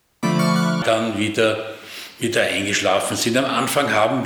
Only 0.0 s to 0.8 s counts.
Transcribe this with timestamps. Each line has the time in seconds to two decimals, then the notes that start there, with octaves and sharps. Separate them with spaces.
0.23 D3 F3 A3 B5 D6
0.39 C#6 F6
0.56 D6 F#6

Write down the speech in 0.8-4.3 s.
dann wieder, wieder eingeschlafen sind. Am Anfang haben